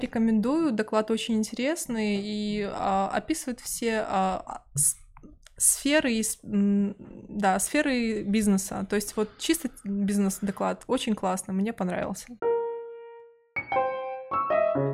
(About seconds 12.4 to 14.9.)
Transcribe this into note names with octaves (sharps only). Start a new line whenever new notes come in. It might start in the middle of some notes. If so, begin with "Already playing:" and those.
A#4
C#7
C5 G5
C#6 E6
D#5 E5
C#3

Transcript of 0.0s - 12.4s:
рекомендую, доклад очень интересный и а, описывает все а, а, сферы, да, сферы бизнеса. То есть вот чисто бизнес-доклад очень классно, мне понравился.